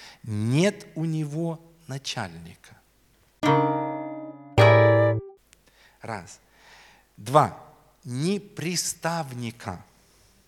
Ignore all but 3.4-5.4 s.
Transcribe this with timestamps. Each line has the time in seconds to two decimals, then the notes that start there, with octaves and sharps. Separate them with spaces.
3.43 C#3 D4 D#4 A#4
4.58 A2 E4 G4 G#4 A#4 D5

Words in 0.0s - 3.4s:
нет у него начальника.